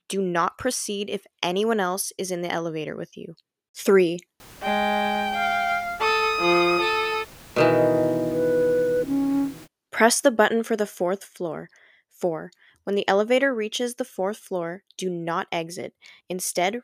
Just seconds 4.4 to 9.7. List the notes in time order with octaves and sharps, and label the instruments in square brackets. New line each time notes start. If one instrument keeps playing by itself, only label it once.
[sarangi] G#3 [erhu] G5
[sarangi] F5
[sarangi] A4 [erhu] D#6
[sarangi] F3
A4
[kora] B2 D#3 E3
[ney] B4
C#4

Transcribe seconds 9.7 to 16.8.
Press the button for the fourth floor. 4. When the elevator reaches the fourth floor, do not exit. Instead,